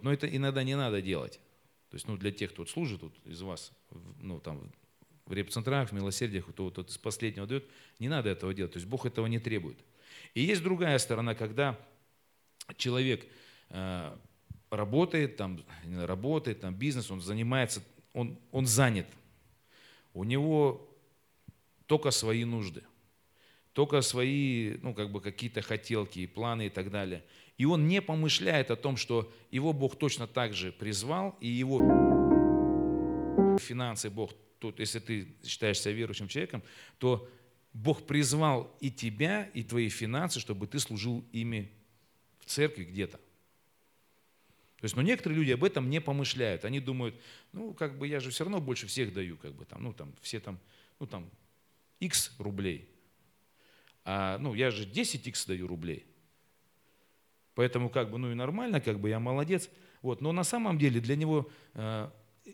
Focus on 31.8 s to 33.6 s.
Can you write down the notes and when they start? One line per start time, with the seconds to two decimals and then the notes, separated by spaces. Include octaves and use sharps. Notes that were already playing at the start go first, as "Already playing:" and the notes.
Already playing: C#2 C3 G3 D#4
31.89 F4
32.11 F4
32.31 D#4
33.38 G3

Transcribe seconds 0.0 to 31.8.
Но это иногда не надо делать. То есть, ну, для тех, кто вот служит вот, из вас, ну, там, в репцентрах, в милосердиях, кто вот из последнего дает, не надо этого делать. То есть Бог этого не требует. И есть другая сторона, когда человек э, работает, там, работает, там, бизнес, он занимается, он, он занят. У него только свои нужды, только свои, ну, как бы какие-то хотелки, планы и так далее. И он не помышляет о том, что его Бог точно так же призвал, и его